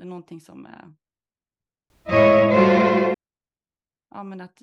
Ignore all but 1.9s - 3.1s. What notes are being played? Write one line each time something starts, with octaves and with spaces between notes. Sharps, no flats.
A2 G#3 E4 C#5 D#5
G3 A3 F4 F#4 C5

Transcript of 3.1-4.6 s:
ja men att.